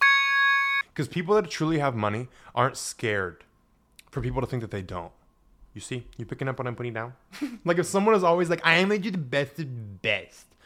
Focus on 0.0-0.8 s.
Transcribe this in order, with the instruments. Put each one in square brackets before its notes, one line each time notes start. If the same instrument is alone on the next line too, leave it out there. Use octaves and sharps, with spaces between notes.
[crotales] C#6 G#6 C#7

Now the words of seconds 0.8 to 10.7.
Because people that truly have money aren't scared for people to think that they don't. You see? You picking up what I'm putting down? like if someone is always like, I am the best of best,